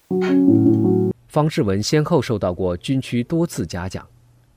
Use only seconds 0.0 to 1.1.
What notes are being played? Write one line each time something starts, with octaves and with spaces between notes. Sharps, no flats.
F#3
C#4
A2
A2
F#3